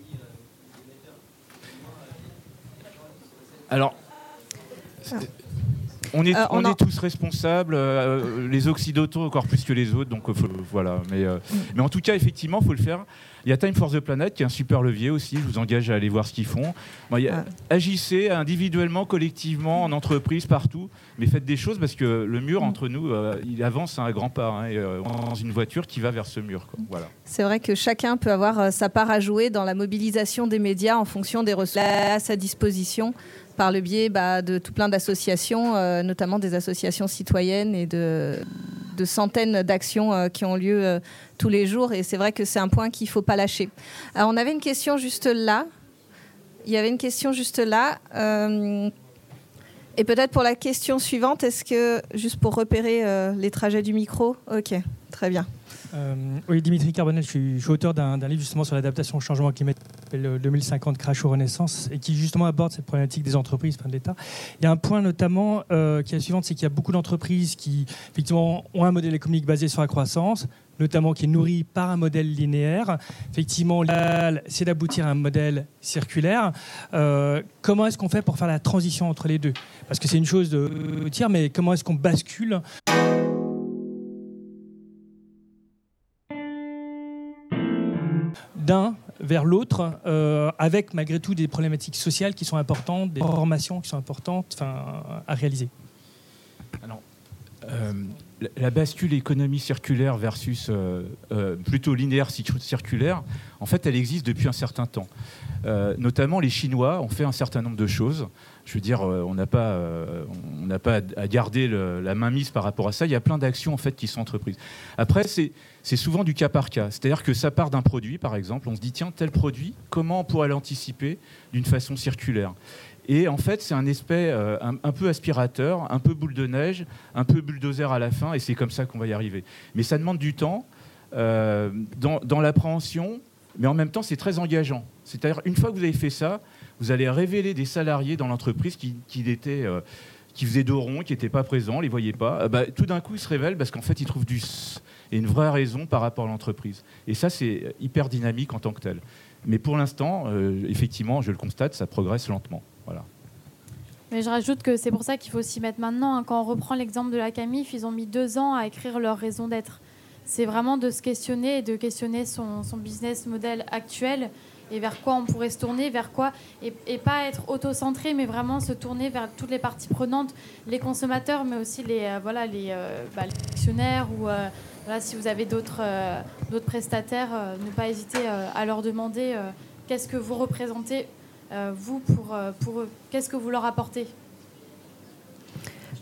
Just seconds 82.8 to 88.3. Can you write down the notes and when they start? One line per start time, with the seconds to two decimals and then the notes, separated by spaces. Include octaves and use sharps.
82.87 E3 G#3 B3 D#4 F#4 C5
86.31 D4
87.52 F3 A3 A#3 C4 D4 E4
87.93 D3 E3 F3 G#3